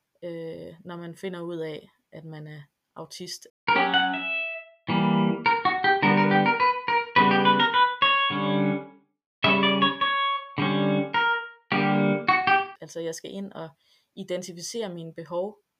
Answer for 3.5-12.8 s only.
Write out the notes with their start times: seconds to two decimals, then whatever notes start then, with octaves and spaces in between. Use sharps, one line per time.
3.68 A#4
3.76 F#3 C#4 G4
3.94 F#5
4.14 E5
4.89 E3 G3 A#3
5.46 A#4
5.65 F#4
5.84 G4
6.02 D3 G3 B3 A#4
6.17 A#4
6.31 G4
6.46 A#4
6.60 B4
6.88 A#4
7.16 C#3 G3 B3 B4
7.31 G4
7.45 B4
7.60 A#4
7.74 B4
8.02 C#5
8.30 D3 G3 C#4
9.44 C#3 G3 C#4 E5
9.63 D5
9.82 C#5
10.01 C#5
10.58 D3 G3 C#4
11.14 A#4
11.72 D3 G3 A#3 G4
12.28 F#4
12.47 G4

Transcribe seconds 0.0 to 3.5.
øh, når man finder ud af, at man er autist.